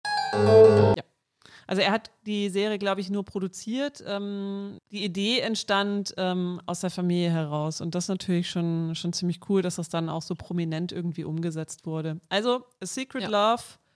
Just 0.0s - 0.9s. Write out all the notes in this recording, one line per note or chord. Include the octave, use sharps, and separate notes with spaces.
G#5
G5
G#2
A3
G#2
C2